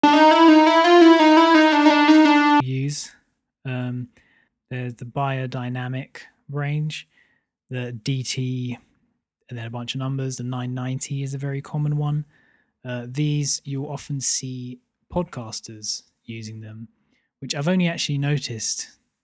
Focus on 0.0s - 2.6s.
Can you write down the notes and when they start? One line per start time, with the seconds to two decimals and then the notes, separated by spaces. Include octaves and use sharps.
0.03 D4
0.13 D#4
0.31 E4
0.48 D#4
0.67 E4
0.84 F4
1.01 E4
1.19 D#4
1.37 E4
1.55 D#4
1.72 D4
1.86 D#4
1.90 D4
2.08 D#4
2.25 D4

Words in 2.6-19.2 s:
use, um, there's the Beyerdynamic range, the DT, and then a bunch of numbers. The 990 is a very common one. Uh, these you'll often see podcasters using them, which I've only actually noticed